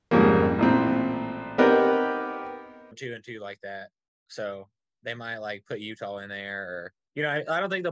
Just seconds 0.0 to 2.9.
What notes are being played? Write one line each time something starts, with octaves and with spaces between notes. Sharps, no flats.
F2 G#2 C#3 F3 G3 A#3
A1 A#2 C4
B3 C4 D#4 G4 A#4 B4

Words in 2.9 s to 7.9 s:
two and two like that. So they might like put Utah in there, or you know, I, I don't think they'll